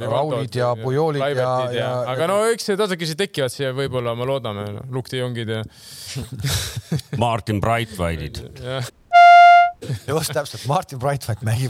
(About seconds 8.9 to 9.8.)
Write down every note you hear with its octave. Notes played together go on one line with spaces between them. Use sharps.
F5